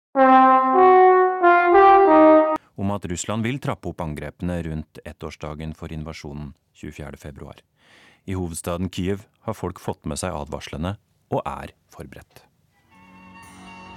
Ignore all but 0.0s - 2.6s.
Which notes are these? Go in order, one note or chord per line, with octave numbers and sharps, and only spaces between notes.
C4
F#4
F4
G4
D#4